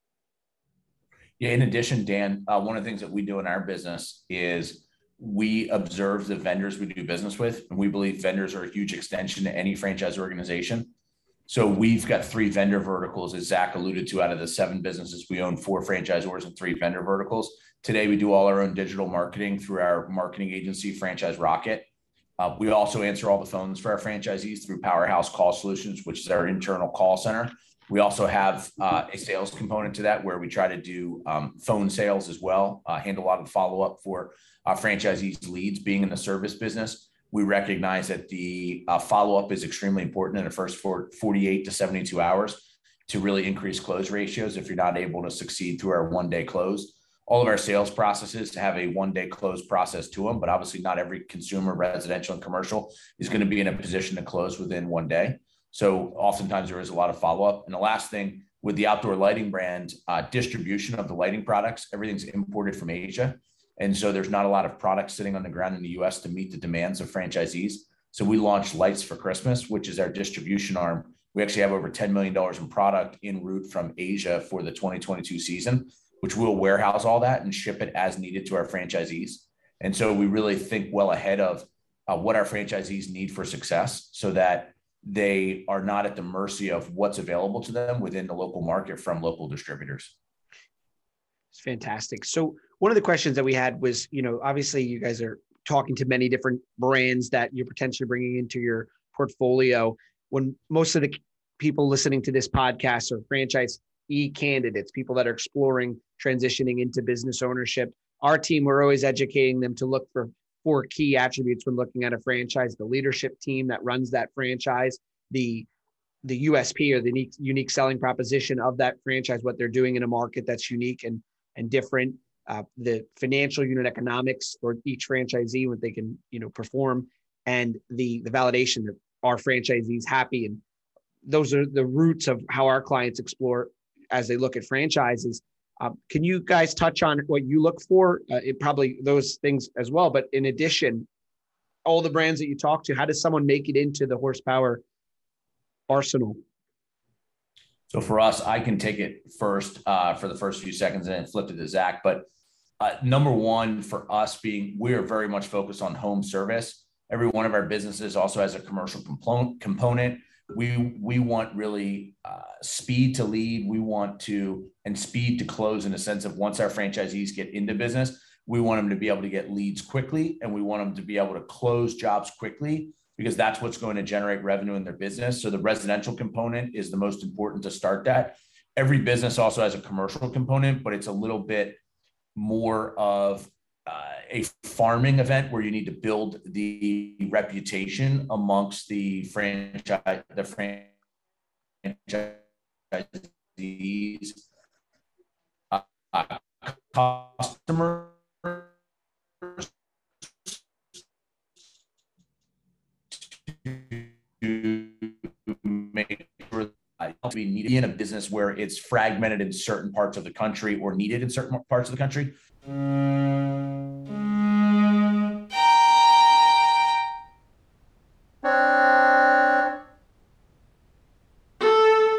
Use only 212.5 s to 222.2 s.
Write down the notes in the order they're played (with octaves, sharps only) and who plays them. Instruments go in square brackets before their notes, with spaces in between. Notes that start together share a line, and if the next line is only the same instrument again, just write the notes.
[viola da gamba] C#3
G#3
[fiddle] G5 A#5
[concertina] C4 D4 C#5
[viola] A4